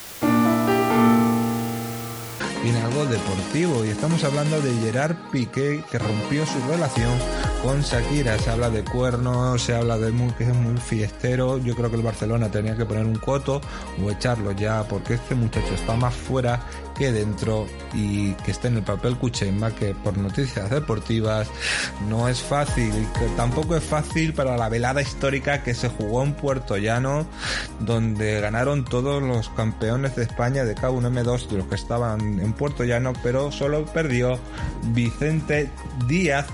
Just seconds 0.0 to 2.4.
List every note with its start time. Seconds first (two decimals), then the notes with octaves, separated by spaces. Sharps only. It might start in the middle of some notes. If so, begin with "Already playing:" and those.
0.22 A#2 D4
0.45 E4
0.67 G4
0.90 A#2 A4